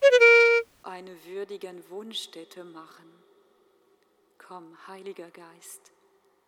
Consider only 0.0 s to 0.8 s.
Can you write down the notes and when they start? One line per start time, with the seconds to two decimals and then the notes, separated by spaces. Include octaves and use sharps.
0.02 C#5
0.11 B4
0.20 A#4